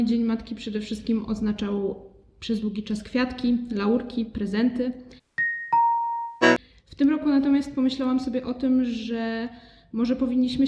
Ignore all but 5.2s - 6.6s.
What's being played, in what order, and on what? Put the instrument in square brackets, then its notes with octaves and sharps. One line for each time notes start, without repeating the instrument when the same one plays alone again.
[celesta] A#6
A#5
[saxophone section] B2 F#3 E4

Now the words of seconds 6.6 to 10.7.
W tym roku natomiast pomyślałam sobie o tym, że może powinniśmy